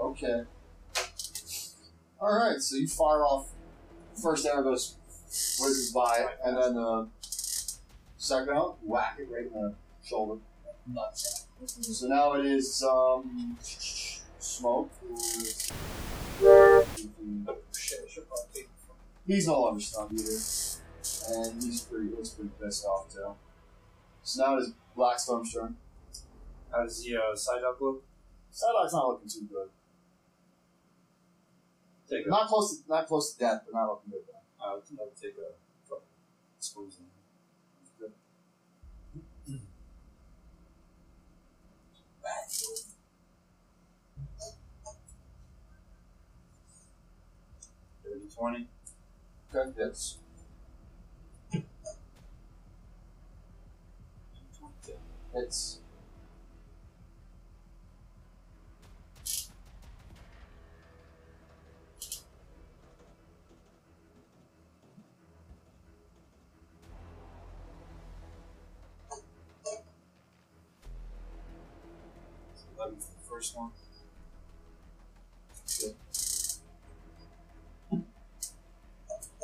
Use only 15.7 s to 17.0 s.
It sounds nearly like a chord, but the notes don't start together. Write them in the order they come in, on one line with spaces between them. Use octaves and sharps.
G4 A#4 D5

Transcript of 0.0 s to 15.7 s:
okay. Alright, so you fire off. First arrow goes whizzes by, and then the second round, whack it right in the shoulder. Nuts. So now it is um, smoke.